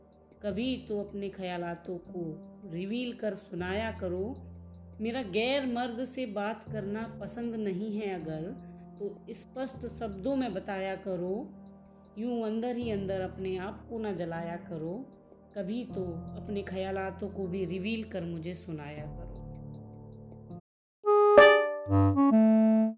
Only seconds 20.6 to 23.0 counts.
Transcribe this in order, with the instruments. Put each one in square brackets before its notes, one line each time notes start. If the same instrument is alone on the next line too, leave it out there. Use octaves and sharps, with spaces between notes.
[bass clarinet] G#4
[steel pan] D5
[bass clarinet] G2
C#4
A3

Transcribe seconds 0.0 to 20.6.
कभी तो अपने ख्यालातों को रिवील कर सुनाया करो। मेरा गैर मर्द से बात करना पसंद नहीं है अगर तो स्पष्ट शब्दों में बताया करो। यूँ अंदर ही अंदर अपने आप को ना जलाया करो। कभी तो अपने ख्यालातों को भी रिवील कर मुझे सुनाया करो।